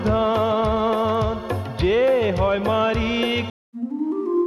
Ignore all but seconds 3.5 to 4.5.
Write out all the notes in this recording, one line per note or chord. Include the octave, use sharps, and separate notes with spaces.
A#3
C4
D4
D#4
G4
F4